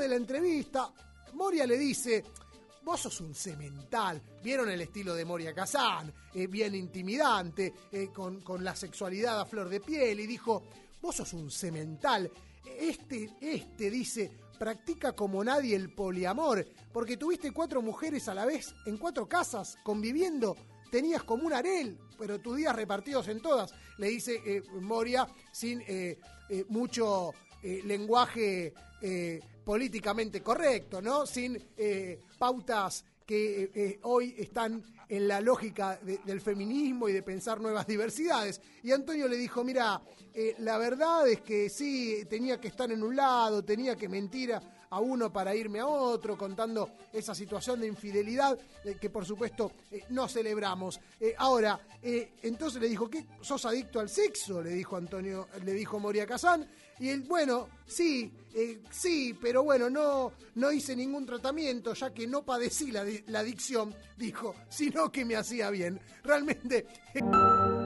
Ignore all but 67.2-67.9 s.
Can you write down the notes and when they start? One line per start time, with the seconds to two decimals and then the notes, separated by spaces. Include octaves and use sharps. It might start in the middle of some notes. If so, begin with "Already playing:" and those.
Already playing: G2 G3 A#3
67.33 E6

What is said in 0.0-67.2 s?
de la entrevista Moria le dice, Vos sos un cemental. ¿Vieron el estilo de Moria Kazan? Eh, bien intimidante, eh, con, con la sexualidad a flor de piel. Y dijo, vos sos un cemental. Este, este, dice, practica como nadie el poliamor. Porque tuviste cuatro mujeres a la vez en cuatro casas conviviendo. Tenías como un harel, pero tus días repartidos en todas. Le dice eh, Moria sin mucho lenguaje políticamente correcto, ¿no? Sin eh, pautas que eh, eh, hoy están en la lógica de- del feminismo y de pensar nuevas diversidades. Y Antonio le dijo, mira, eh, la verdad es que sí, tenía que estar en un lado, tenía que mentir a, uno para irme a otro, contando esa situación de infidelidad eh, que por supuesto eh, no celebramos. Eh, ahora, entonces le dijo, ¿qué? ¿Sos adicto al sexo? Le dijo Antonio, le dijo Moria Kazán. Y él, bueno, sí, sí, pero bueno, no, no hice ningún tratamiento, ya que no padecí la, la adicción, dijo, sino que me hacía bien. Realmente,